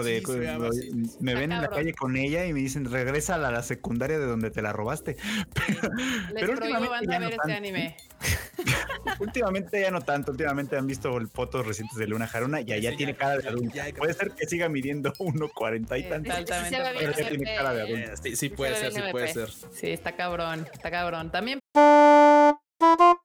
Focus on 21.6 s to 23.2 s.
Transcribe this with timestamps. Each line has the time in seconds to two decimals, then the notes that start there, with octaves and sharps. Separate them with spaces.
21.76 D4
22.81 E4
22.99 F4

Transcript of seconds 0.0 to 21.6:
de me ven en la calle con ella y me dicen regresa a la, secundaria de donde te la robaste. Pero, Les últimamente a ver este anime. últimamente ya no tanto, últimamente han visto fotos recientes de Luna Jaruna y allá tiene cara de adulto. Puede ser que siga midiendo 1.40 y tanto. Pero ya tiene cara de adulto. Sí, sí puede ser, sí puede ser. Sí, está cabrón, está cabrón. También